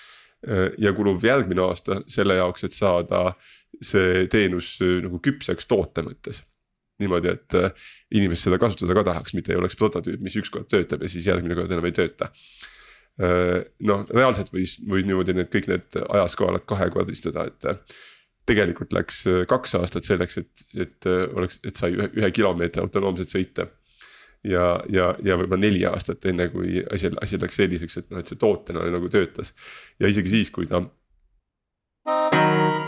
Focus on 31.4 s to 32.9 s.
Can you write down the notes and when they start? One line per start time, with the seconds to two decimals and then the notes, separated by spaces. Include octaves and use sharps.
32.07 C4 D#4 D#5
32.32 D#3 F#3 A#4 A#5 B5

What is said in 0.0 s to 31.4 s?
ja kulub järgmine aasta selle jaoks, et saada see teenus nagu küpseks toote mõttes niimoodi, et äh, inimesed seda kasutada ka tahaks, mitte ei oleks prototüüp, mis ükskord töötab ja siis järgmine kord enam ei tööta. Äh, noh, reaalselt võis, võis niimoodi need kõik need ajaskaalad kahekordistada, et äh, tegelikult läks kaks aastat selleks, et, et oleks, et sai ühe, ühe kilomeetri autonoomselt sõita. ja, ja, ja võib-olla neli aastat enne, kui asi, asi läks selliseks, et noh, et see tootena nagu töötas. ja isegi siis, kui ta